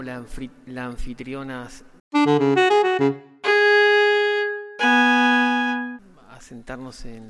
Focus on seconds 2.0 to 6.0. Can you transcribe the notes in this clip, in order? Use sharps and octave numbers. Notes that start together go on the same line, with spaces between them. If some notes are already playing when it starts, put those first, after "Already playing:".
D4
D3
C#3
F#4
G#4
F#4
C#3
G#4
B3 G#5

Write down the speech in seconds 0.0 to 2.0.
la, anfitriona